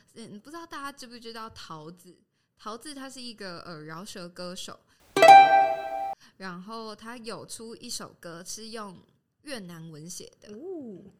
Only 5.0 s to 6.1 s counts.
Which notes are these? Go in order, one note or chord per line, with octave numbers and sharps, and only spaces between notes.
G4
E5
G5